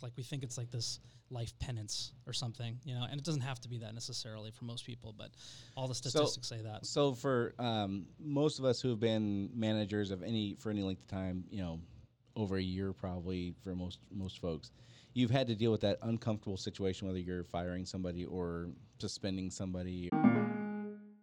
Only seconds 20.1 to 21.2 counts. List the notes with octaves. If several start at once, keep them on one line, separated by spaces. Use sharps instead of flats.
D#3
A#2
G#3